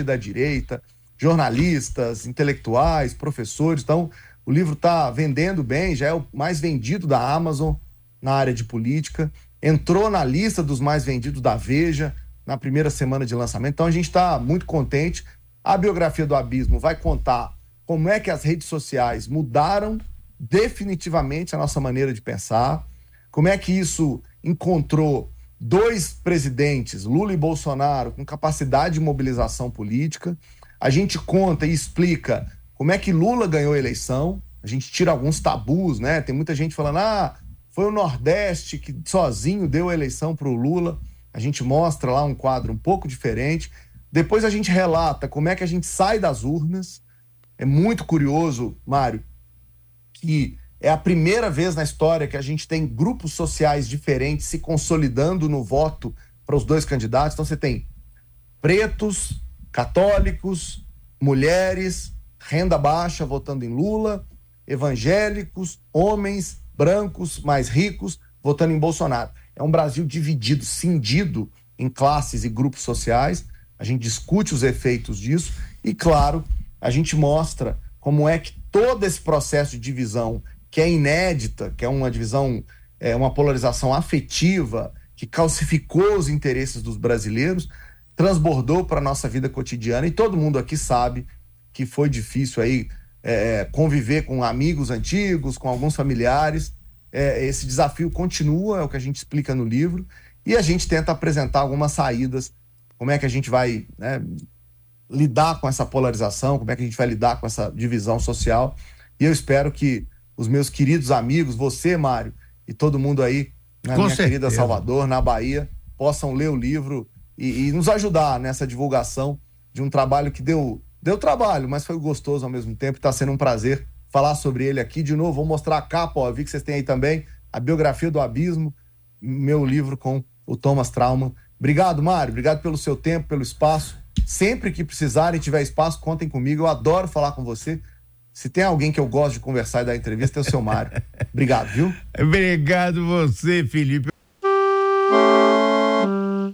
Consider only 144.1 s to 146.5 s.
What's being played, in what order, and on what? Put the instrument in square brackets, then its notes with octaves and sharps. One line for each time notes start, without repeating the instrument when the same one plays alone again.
[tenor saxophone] G4
[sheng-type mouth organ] A3 C#4 C6
[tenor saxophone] G3